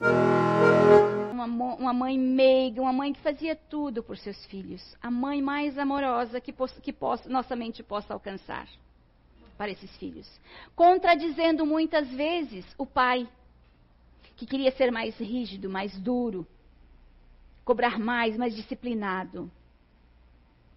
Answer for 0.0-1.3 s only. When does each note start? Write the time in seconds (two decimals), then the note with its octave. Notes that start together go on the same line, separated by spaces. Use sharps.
0.02 E2 B2 G#3 A#4
0.61 A#4
0.90 G#4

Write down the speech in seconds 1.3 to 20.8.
uma, uma mãe meiga, uma mãe que fazia tudo por seus filhos. A mãe mais amorosa que, que possa, nossa mente possa alcançar para esses filhos. Contradizendo muitas vezes o pai, que queria ser mais rígido, mais duro, cobrar mais, mais disciplinado.